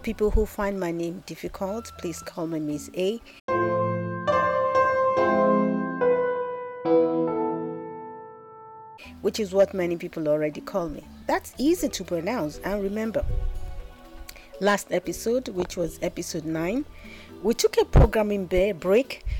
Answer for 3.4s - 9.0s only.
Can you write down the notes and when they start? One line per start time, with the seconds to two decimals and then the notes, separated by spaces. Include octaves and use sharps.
3.48 A2 F3 A3 C5
4.27 D5
4.32 C5
4.75 C5
5.16 F3 G#3 C4 E4 C5
6.01 B4
6.85 E3 B3 E4
7.27 A4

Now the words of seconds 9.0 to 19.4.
which is what many people already call me. That's easy to pronounce and remember. Last episode, which was episode 9, we took a programming break